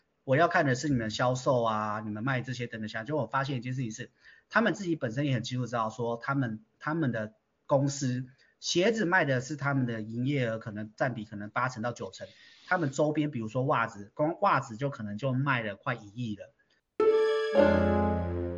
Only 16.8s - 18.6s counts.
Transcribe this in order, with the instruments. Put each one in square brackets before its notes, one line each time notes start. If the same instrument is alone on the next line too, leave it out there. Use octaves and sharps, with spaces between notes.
[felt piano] A4 [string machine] D5 G#6
[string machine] F2 [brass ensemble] G#3 [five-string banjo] D4 F4 C#5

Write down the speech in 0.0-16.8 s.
我要看的是你们销售啊，你们卖这些等等下。就我发现一件事情是，他们自己本身也很清楚知道说，他们他们的公司鞋子卖的是他们的营业额可能占比可能八成到九成，他们周边比如说袜子，光袜子就可能就卖了快一亿了。